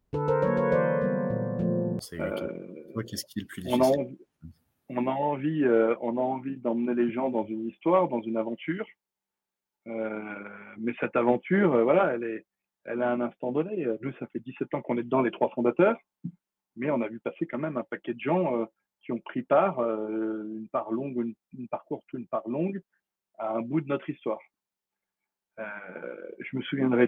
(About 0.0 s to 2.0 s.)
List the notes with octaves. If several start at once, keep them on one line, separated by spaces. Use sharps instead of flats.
D3 A4 B4
A#4 C5
F#3 A#3 B4 C#5
B4 C#5
E3 C5 D5
G3 B3
A#2
F3 A3